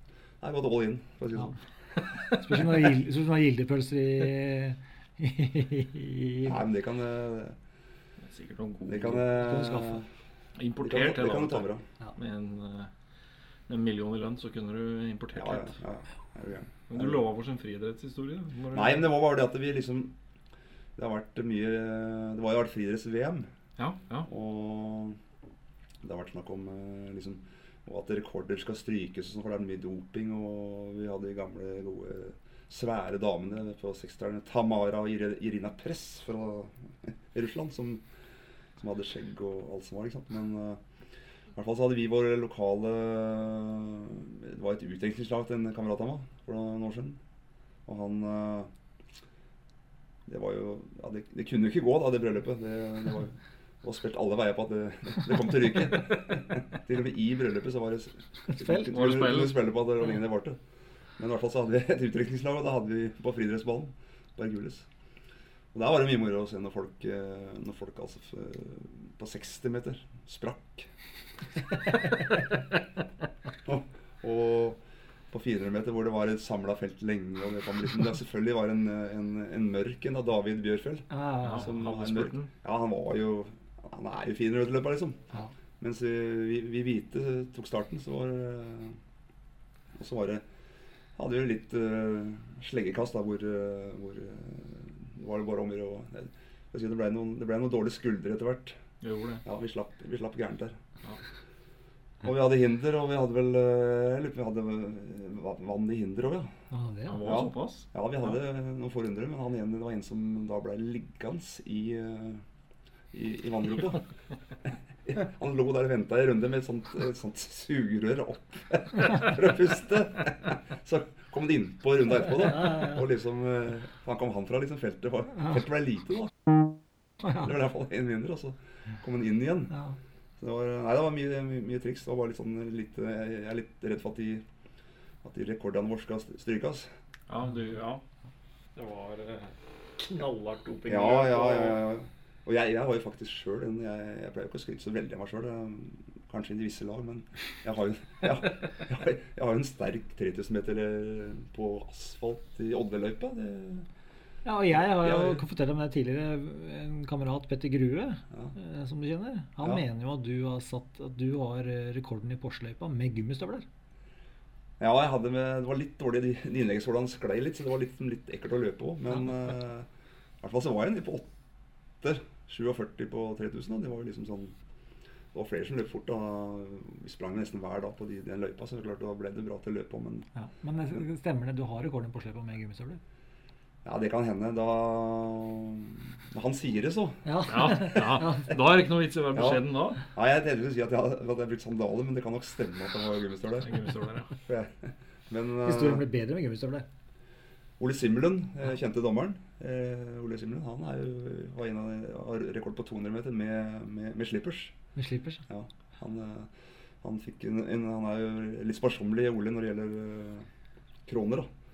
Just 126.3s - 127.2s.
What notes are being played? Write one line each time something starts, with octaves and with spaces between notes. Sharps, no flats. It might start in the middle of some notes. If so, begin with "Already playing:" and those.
D#3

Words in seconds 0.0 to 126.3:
Nei, gått all in, for å si det Ja. sånn. Spørs om du har gildepølser i Nei, men det kan Det er Sikkert noen gode Det kan kan du eh. Det kan, det kan ta bra. Ja. Med en, eh, en million i lønn så kunne du importert Ja, ja, litt. ja, ja. Men du lova oss en friidrettshistorie. Nei, men det var bare det at vi liksom Det har vært mye Det var jo vært friidretts-VM, Ja, ja. og det har vært snakk om eh, liksom og at rekorder skal strykes, og sånn, for det er mye doping. Og vi hadde de gamle, gode, svære damene på 60-tallet. Tamara og Irina Press fra Russland, som, som hadde skjegg og alt som var. Ikke sant? Men uh, i hvert fall så hadde vi vår lokale Det var et utdrikningslag til en kamerat av meg for noen år siden. Og han uh, Det var jo ja, det, det kunne jo ikke gå, da, det bryllupet. Det, det var jo og spilt alle veier på at det, det kom til å ryke. til og med i bryllupet så var det Spill. Var det spill? på at det var det varte. Men i hvert fall så hadde vi et utdrikningslag, og da hadde vi på friidrettsbanen. Bergulis. Og der var det mye moro å se når folk, eh, når folk altså på 60 meter sprakk. og, og på 400 meter hvor det var et samla felt lenge, og det, liksom, det selvfølgelig var en, en, en mørk en av David Bjørfjell. Ja, ja, Som han mørk. Ja, han var jo Han er jo fin rødløper, liksom. ja. Mens eh, vi, vi hvite tok starten, så var det Og så var det hadde jo litt uh, sleggekast da, hvor, uh, hvor uh, det var det bare om å gjøre jeg Det ble noen, det ble noen dårlige skuldre etter hvert. Ja, vi slapp, vi slapp gærent der. Ja. Og vi hadde hinder, og vi hadde vel Jeg lurer på om vi hadde vann i hinder òg, ja. ja, det, ja. var Ja. såpass. Ja, vi hadde noen få runder, men han ene, det var en som da ble liggende i, i, i vanngropa. Han lå der og venta i runde med et sånt, et sånt sugerør opp for å puste. Så kom det innpå runda etterpå, da. Og liksom eh, Han kom han fra liksom feltet var, Feltet ble lite, da.